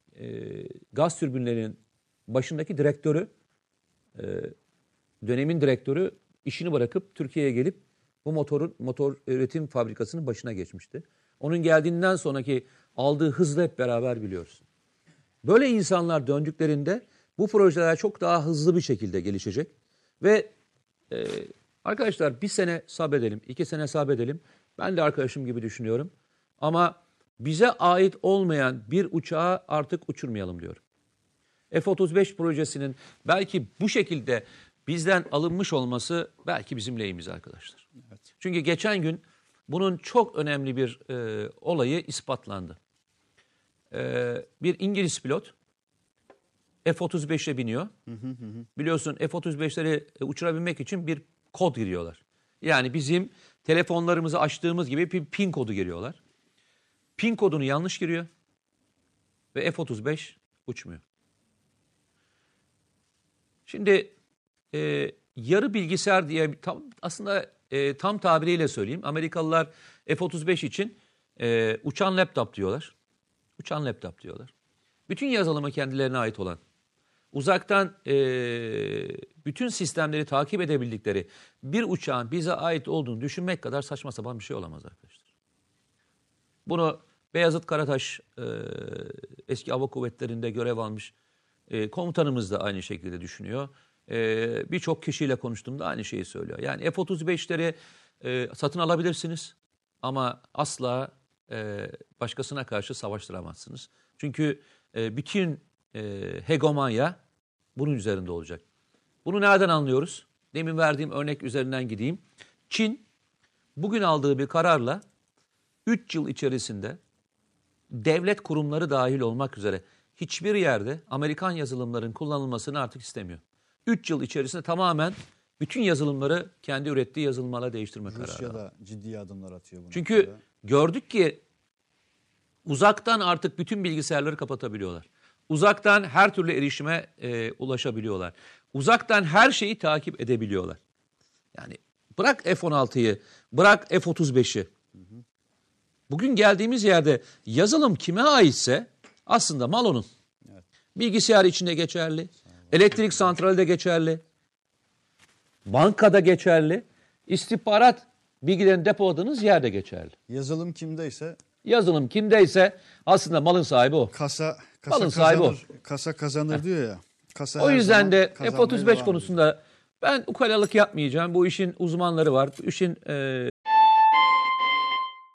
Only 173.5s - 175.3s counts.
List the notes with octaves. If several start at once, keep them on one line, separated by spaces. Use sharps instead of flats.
A5
C6
C6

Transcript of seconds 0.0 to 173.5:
e, gaz türbinlerinin başındaki direktörü e, dönemin direktörü işini bırakıp Türkiye'ye gelip bu motorun motor üretim fabrikasının başına geçmişti. Onun geldiğinden sonraki aldığı hızla hep beraber biliyoruz. Böyle insanlar döndüklerinde bu projeler çok daha hızlı bir şekilde gelişecek ve e, arkadaşlar bir sene sabredelim, iki sene sabredelim. Ben de arkadaşım gibi düşünüyorum. Ama bize ait olmayan bir uçağı artık uçurmayalım diyorum. F-35 projesinin belki bu şekilde bizden alınmış olması belki bizim lehimize arkadaşlar. Çünkü geçen gün bunun çok önemli bir e, olayı ispatlandı. E, bir İngiliz pilot F-35'e biniyor. Biliyorsun F-35'leri e, uçurabilmek için bir kod giriyorlar. Yani bizim telefonlarımızı açtığımız gibi bir pin kodu giriyorlar. Pin kodunu yanlış giriyor ve F-35 uçmuyor. Şimdi e, yarı bilgisayar diye tam, aslında e, tam tabiriyle söyleyeyim. Amerikalılar F-35 için e, uçan laptop diyorlar. Uçan laptop diyorlar. Bütün yazılımı kendilerine ait olan, uzaktan e, bütün sistemleri takip edebildikleri bir uçağın bize ait olduğunu düşünmek kadar saçma sapan bir şey olamaz arkadaşlar. Bunu Beyazıt Karataş e, eski hava kuvvetlerinde görev almış e, komutanımız da aynı şekilde düşünüyor. E, Birçok kişiyle konuştuğumda aynı şeyi söylüyor. Yani F-35'leri e, satın alabilirsiniz ama asla e, başkasına karşı savaştıramazsınız. Çünkü e, bütün e, hegemonya bunun üzerinde olacak. Bunu nereden anlıyoruz? Demin verdiğim örnek üzerinden gideyim. Çin bugün aldığı bir kararla 3 yıl içerisinde devlet kurumları dahil olmak üzere hiçbir yerde Amerikan yazılımların kullanılmasını artık istemiyor. 3 yıl içerisinde tamamen bütün yazılımları kendi ürettiği yazılımlarla değiştirme kararı. Rusya da ciddi adımlar atıyor. bu Çünkü noktada. gördük ki uzaktan artık bütün bilgisayarları kapatabiliyorlar. Uzaktan her türlü erişime e, ulaşabiliyorlar. Uzaktan her şeyi takip edebiliyorlar. Yani bırak F-16'yı, bırak F-35'i. Bugün geldiğimiz yerde yazılım kime aitse aslında mal onun. Bilgisayar içinde geçerli, elektrik santrali de geçerli, bankada geçerli, istihbarat bilgilerini depoladığınız yerde geçerli. yazılım kimdeyse Yazılım kimdeyse aslında malın sahibi o. kasa kasa Malın sahibi kazanır. Kasa kazanır diyor ya. Kasa O yüzden de kazanmaya devam F-35 ediyor. konusunda ben ukalalık yapmayacağım. Bu işin uzmanları var, bu işin e,